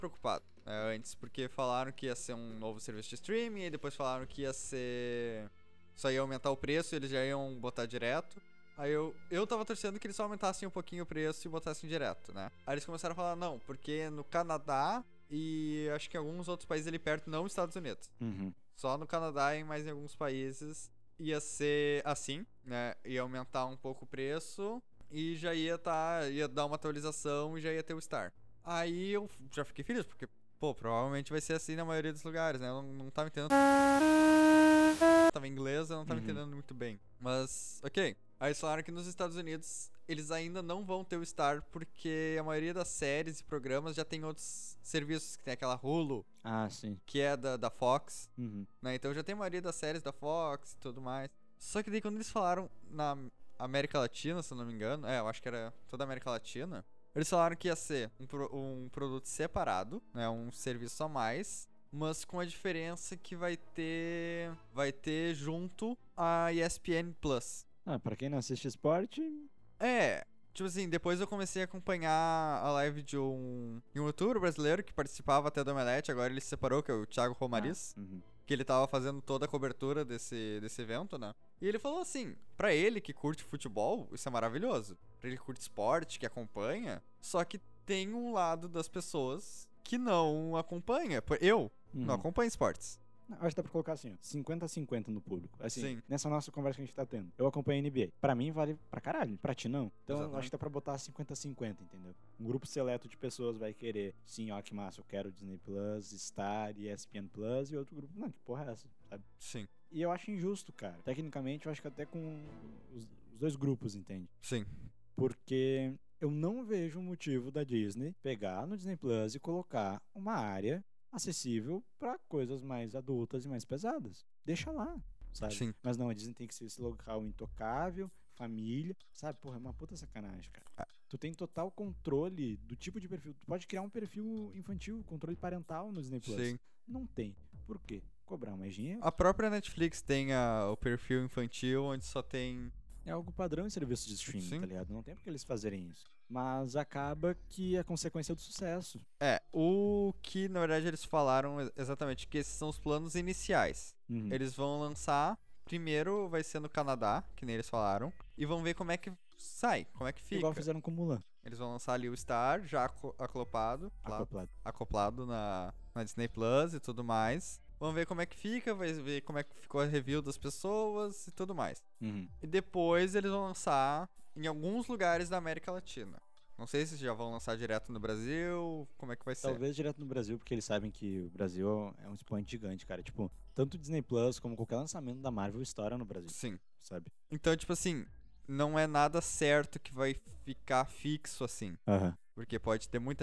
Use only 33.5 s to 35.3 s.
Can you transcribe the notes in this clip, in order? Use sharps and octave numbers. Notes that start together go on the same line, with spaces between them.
C#4
D#4
E4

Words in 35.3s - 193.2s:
tava em inglês, eu não tava Uhum. entendendo muito bem. Mas, ok. Aí eles falaram que nos Estados Unidos eles ainda não vão ter o Star porque a maioria das séries e programas já tem outros serviços, que tem aquela Hulu, Ah, sim. que é da, da Fox, Uhum. né? Então já tem a maioria das séries da Fox e tudo mais. Só que daí quando eles falaram na América Latina, se eu não me engano, é, eu acho que era toda a América Latina, eles falaram que ia ser um, pro- um produto separado, né? Um serviço a mais, mas com a diferença que vai ter. Vai ter junto a ESPN Plus. Ah, pra quem não assiste esporte, É. Tipo assim, depois eu comecei a acompanhar a live de um, um youtuber brasileiro que participava até do Omelete, agora ele se separou, que é o Thiago Romariz. uhum. Que ele tava fazendo toda a cobertura desse, desse evento, né? E ele falou assim, pra ele que curte futebol, isso é maravilhoso. Pra ele que curte esporte, que acompanha, só que tem um lado das pessoas que não acompanha. Eu não Uhum. acompanho esportes. Acho que dá pra colocar assim, ó, 50 a 50 no público. Assim, Sim. nessa nossa conversa que a gente tá tendo. Eu acompanho a NBA. Pra mim vale pra caralho, pra ti não. Então Exatamente. acho que dá pra botar 50 a 50, entendeu? Um grupo seleto de pessoas vai querer, sim, ó, que massa, eu quero Disney Plus, Star, ESPN Plus, e outro grupo, não, que porra é essa, sabe? Sim, E eu acho injusto, cara. Tecnicamente, eu acho que até com os, os dois grupos, entende? sim. Porque eu não vejo um motivo da Disney pegar no Disney Plus e colocar uma área acessível pra coisas mais adultas e mais pesadas. Deixa lá, sabe? Sim. Mas não, a Disney tem que ser esse local intocável, família, sabe? Porra, é uma puta sacanagem, cara. Ah. Tu tem total controle do tipo de perfil. Tu pode criar um perfil infantil, controle parental no Disney Plus. Sim. Não tem. Por quê? Cobrar mais dinheiro. A própria Netflix tem a- o perfil infantil onde só tem. É algo padrão em serviços de streaming, Sim. tá ligado? Não tem por que eles fazerem isso. Mas acaba que é consequência do sucesso. É, o que na verdade eles falaram ex- exatamente que esses são os planos iniciais. Uhum. Eles vão lançar. Primeiro vai ser no Canadá, que nem eles falaram. E vão ver como é que sai, como é que fica. Igual fizeram com Mulan, Eles vão lançar ali o Star, já aco- acoplado, acoplado. acoplado na, na Disney Plus e tudo mais. Vamos ver como é que fica, vai ver como é que ficou a review das pessoas e tudo mais. Uhum. E depois eles vão lançar em alguns lugares da América Latina. Não sei se já vão lançar direto no Brasil, como é que vai ser. Talvez direto no Brasil, porque eles sabem que o Brasil é um expoente gigante, cara. Tipo, tanto Disney Plus como qualquer lançamento da Marvel estoura no Brasil, Sim. sabe? Então, tipo assim, não é nada certo que vai ficar fixo assim. Aham. Porque pode ter muita